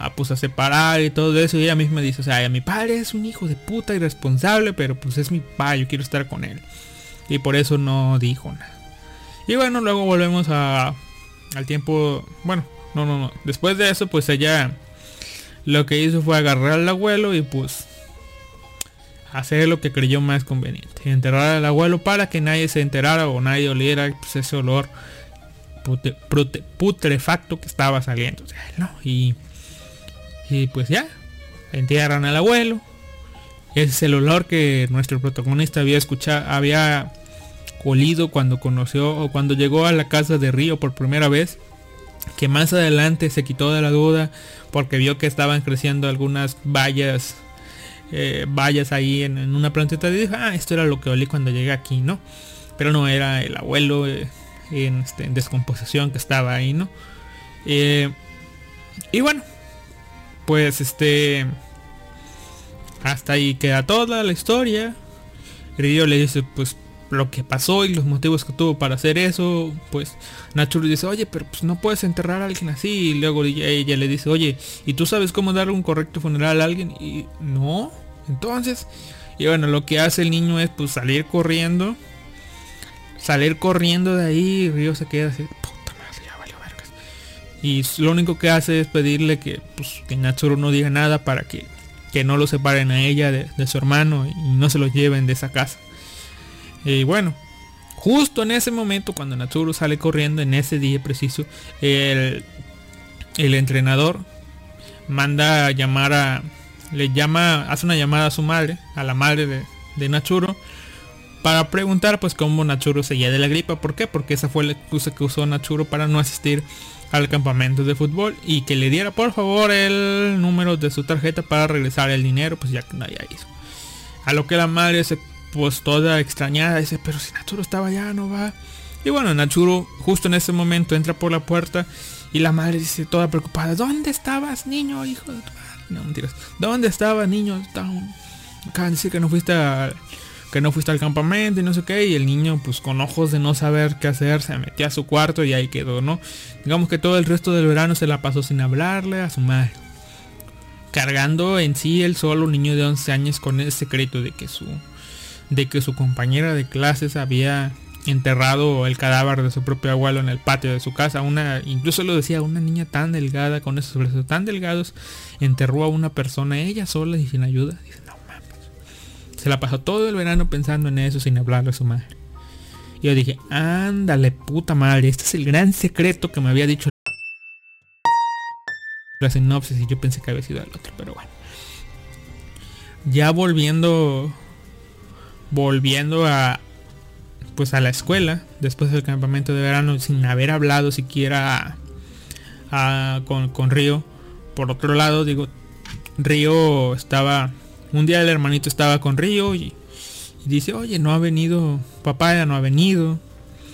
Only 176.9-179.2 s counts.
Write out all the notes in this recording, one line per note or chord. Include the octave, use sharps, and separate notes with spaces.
E7
A#5
A6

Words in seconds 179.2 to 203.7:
la sinopsis y yo pensé que había sido el otro, pero bueno. Ya volviendo, volviendo a, pues a la escuela después del campamento de verano sin haber hablado siquiera a- con, con Río. Por otro lado, digo, Río estaba, un día el hermanito estaba con Río y, y dice, oye, no ha venido, papá ya no ha venido.